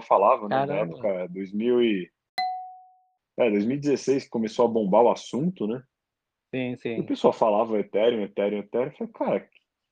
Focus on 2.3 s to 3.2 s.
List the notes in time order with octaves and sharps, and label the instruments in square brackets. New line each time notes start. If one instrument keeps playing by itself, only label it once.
[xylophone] F#5